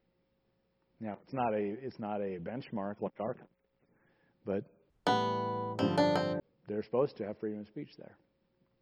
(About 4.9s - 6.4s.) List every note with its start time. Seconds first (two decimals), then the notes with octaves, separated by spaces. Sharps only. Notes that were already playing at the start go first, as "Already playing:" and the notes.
5.07 A2 E3 G3 B3
5.79 G2 D3 F3 C4
5.98 D4
6.15 C4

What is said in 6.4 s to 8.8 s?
they're supposed to have freedom of speech there.